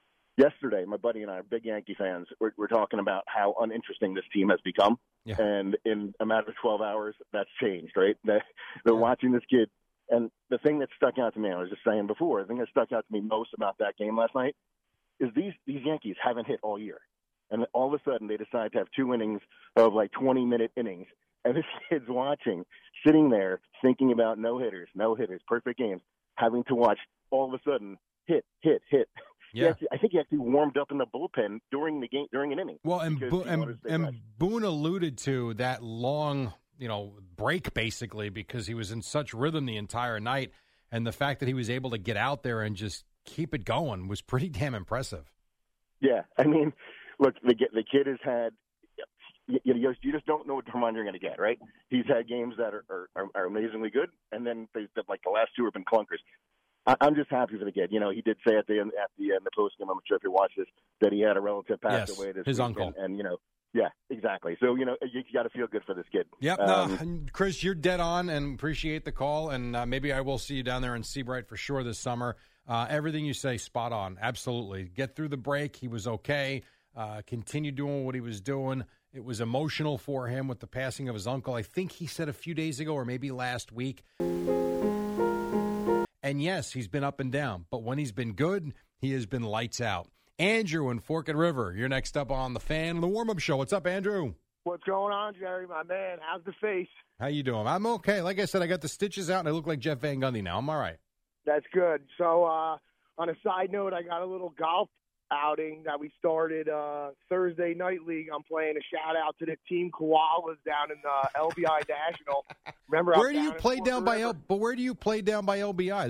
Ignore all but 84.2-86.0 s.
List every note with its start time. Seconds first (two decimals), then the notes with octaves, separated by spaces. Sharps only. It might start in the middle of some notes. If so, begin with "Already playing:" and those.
Already playing: F3 C4 G#4
84.47 C4 G#4
84.82 G#3
85.17 F4 A#4
85.52 G#3
85.86 F4 A#4